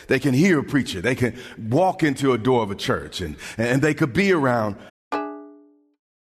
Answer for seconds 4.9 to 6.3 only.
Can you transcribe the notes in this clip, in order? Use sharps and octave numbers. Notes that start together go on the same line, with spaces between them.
D4 G#4 E5